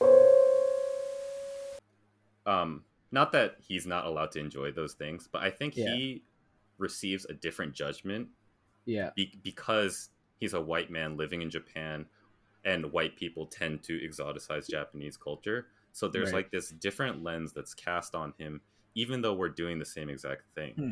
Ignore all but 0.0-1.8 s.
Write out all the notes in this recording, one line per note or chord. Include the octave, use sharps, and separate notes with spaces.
C5 C#5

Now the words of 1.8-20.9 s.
um, not that he's not allowed to enjoy those things, but I think Yeah. he receives a different judgment yeah, be- because he's a white man living in Japan, and white people tend to exoticize Japanese culture. So there's Right. like this different lens that's cast on him, even though we're doing the same exact thing, Hmm.